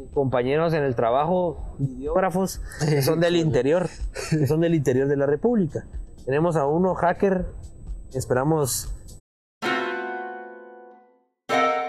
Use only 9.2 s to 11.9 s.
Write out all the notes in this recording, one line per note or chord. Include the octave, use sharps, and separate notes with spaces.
A3 B3 C4 F4 F#4
C4 A4 A#4 D#5 F5 F#5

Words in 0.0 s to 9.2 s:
compañeros en el trabajo, videógrafos, que son del interior, que son del interior de la República. Tenemos a uno hacker, esperamos,